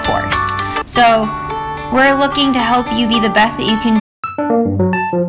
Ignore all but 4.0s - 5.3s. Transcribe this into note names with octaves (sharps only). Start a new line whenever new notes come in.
E6
D4
A#3
G2
F#3
A5
F3